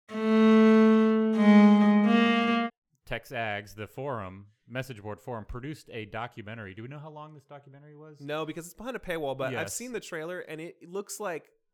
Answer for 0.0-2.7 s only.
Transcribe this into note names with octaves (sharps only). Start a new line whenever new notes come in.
A3
G#3
A#3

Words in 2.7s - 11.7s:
TexAgs, the forum message board forum, produced a documentary. Do we know how long this documentary was? no, because it's behind a paywall. But I've seen the trailer, and it, it looks like.